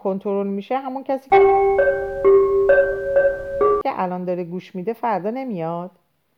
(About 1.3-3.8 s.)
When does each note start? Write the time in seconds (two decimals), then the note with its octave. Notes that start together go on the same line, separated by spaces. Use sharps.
1.32 G4 G5
1.78 C#5
2.25 G4
2.69 C#5
3.16 C#5
3.61 G#4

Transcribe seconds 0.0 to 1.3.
کنترل میشه همون کسی